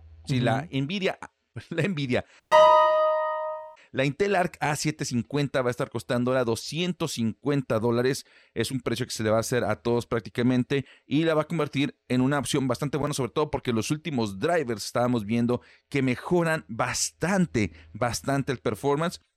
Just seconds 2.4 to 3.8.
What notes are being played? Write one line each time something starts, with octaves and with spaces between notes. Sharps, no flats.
D#5 A#5 B5